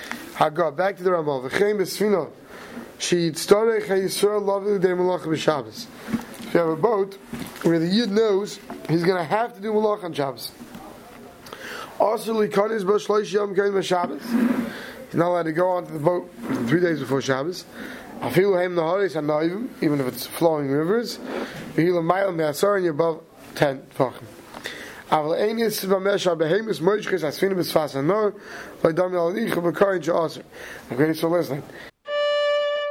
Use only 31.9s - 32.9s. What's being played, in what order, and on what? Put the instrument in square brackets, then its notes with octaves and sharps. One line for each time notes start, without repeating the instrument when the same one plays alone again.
[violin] D5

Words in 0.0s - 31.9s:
Hagar back to the Ramah. V'chein besfino she tzarech hayisrael lovely day malach b'Shabbos. If you have a boat where the yid knows he's going to have to do malach on Shabbos. Also, likanis b'shloish yom kain b'Shabbos. He's not allowed to go onto the boat three days before Shabbos. Even if it's flowing rivers, and you're above ten tefachim. Okay, so listen.